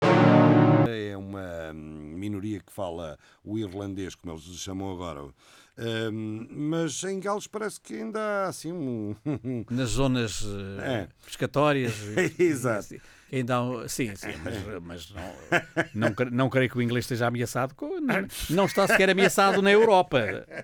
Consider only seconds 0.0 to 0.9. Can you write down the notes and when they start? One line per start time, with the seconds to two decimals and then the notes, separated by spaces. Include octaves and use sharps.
0.02 A#2 D3 D#3 F#3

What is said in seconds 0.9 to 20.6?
é uma hum, minoria que fala o irlandês, como eles chamam agora. Hum, mas em Gales parece que ainda há assim um. nas zonas eh, É. pescatórias. Exato. Assim, Ainda há um- sim, sim, mas, mas não, não, não creio que o inglês esteja ameaçado. Não, não está sequer ameaçado na Europa.